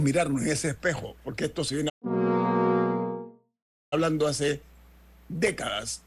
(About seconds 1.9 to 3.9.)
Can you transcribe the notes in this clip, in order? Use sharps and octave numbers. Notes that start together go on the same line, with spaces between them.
B2 F#3 G#3 A#3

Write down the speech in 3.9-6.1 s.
hablando hace décadas.